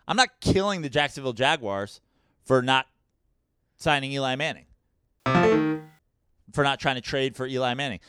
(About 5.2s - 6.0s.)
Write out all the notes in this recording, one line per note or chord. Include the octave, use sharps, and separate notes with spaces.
C3
F3
A3
D#3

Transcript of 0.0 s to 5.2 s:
I'm not killing the Jacksonville Jaguars for not signing Eli Manning